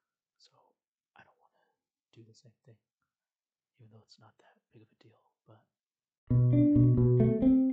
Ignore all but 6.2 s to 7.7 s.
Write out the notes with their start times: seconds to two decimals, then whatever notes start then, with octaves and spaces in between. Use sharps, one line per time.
6.30 B2
6.53 D4
6.76 B2
6.97 B2
7.20 A3
7.42 C4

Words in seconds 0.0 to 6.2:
So I don't want to do the same thing, even though it's not that big of a deal, but